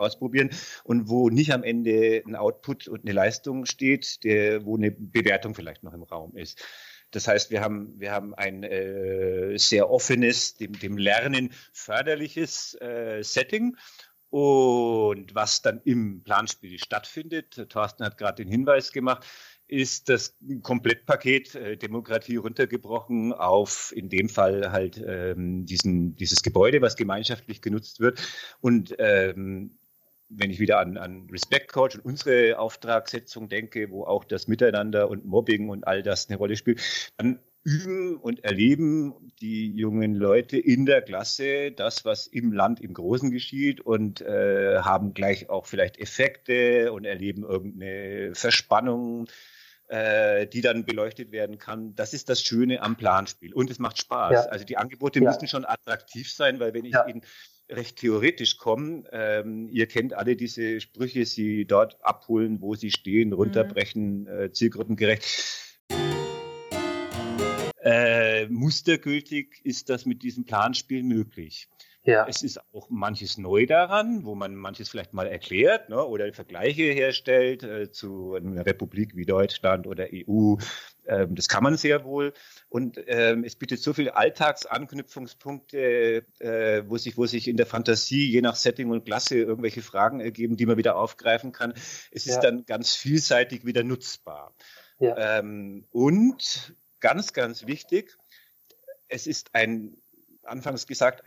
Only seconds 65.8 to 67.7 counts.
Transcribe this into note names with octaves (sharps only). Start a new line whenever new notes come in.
D3 B3 F4 G4 G#4
A#4
D4 D#4 F4 E5
G2 A#2 D#4
G#4 C5 D5 F5
C#3 F#3 D#4 A#4 B4